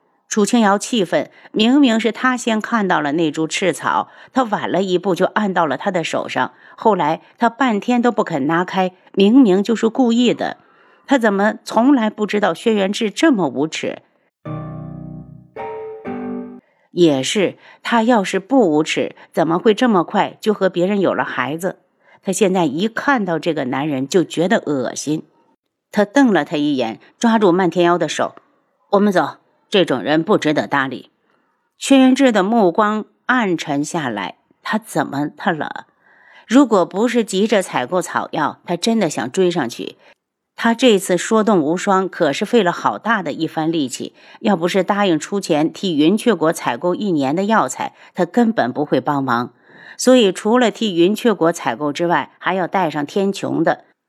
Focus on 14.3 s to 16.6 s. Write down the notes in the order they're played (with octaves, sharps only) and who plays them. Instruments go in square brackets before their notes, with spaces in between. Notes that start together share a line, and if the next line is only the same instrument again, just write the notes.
[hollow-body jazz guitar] B1 D#3 D5
A4 C#5 D#5 G5 A#5
G3 B3 G4 A4 D5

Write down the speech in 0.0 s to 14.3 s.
楚清瑶气愤，明明是他先看到了那株赤草，他晚了一步就按到了他的手上。后来他半天都不肯拿开，明明就是故意的。他怎么从来不知道轩辕志这么无耻？